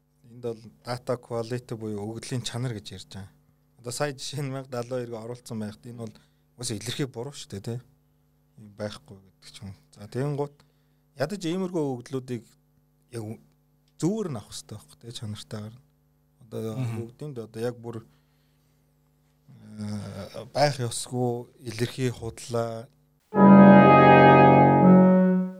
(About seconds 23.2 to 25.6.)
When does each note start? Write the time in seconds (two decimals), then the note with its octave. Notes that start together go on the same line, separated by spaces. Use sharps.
23.35 F#1 G3 D#4 G#4
23.84 G4
24.81 F#3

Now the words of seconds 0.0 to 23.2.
энд бол data quality буюу өгөгдлийн чанар гэж ярьж байгаа Одоо сая жишээ нь 1072-г оруулсан байхад энэ бол ус илэрхий буруу шүү дээ тий. байхгүй гэдэг ч юм. За тэгэн гут ядаж иймэрхүү өгдлүүдийг яг зүүр нь авах хэрэгтэй байхгүй тий чанартайгаар. Одоо өгдөнд одоо яг бүр э, байх ёсгүй илэрхий худлаа